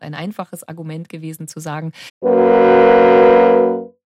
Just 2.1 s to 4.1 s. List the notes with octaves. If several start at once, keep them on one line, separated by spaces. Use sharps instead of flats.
F#2 A#3 F#4 B4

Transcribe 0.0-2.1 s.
ein einfaches Argument gewesen zu sagen,